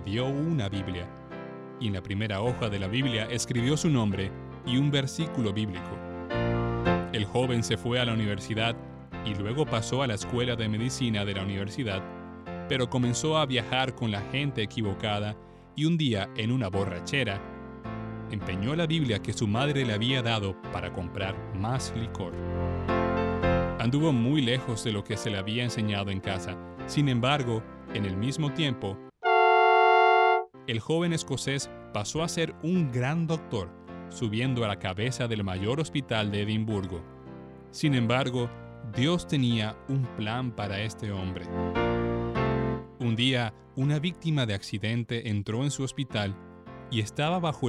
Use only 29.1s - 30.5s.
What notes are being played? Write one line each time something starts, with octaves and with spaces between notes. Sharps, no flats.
F#4 A4 F5